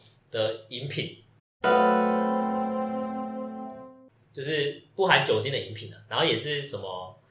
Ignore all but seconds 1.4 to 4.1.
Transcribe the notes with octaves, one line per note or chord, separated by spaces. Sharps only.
F#3 A3 C4 B4 D#5 F5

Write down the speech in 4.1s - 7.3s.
就是不含酒精的饮品啊，然后也是什么